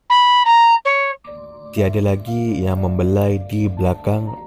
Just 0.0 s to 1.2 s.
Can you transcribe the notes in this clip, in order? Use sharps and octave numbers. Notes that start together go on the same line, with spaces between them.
B5
A#5
C#5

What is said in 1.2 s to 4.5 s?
Tiada lagi yang membelai di belakang